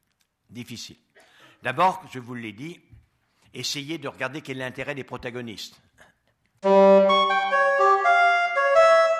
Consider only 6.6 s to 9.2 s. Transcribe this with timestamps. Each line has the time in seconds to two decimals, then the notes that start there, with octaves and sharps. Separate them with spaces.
6.64 G3
7.09 C#6
7.30 G5
7.52 C#5
7.79 G4
8.05 F5
8.56 C#5
8.75 E5